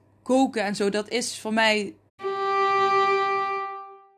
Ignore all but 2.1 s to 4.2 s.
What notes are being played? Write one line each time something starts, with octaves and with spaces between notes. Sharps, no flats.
G4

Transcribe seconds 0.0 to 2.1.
koken en zo, dat is voor mij